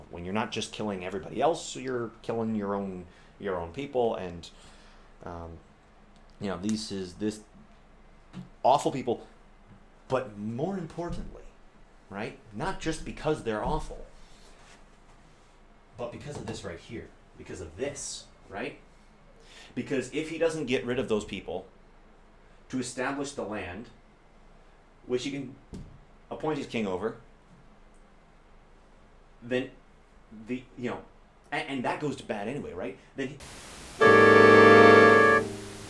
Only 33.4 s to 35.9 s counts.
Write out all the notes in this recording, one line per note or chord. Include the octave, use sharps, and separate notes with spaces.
G#2 C#3 E3 A#3 G4 A4 C#5 D5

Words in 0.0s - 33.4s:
when you're not just killing everybody else, you're killing your own your own people, and um, you know, these is this awful people, but more importantly, right? Not just because they're awful, but because of this right here, because of this, right? Because if he doesn't get rid of those people to establish the land, which he can appoint his king over, then the you know and, and, that goes to bad anyway right? Then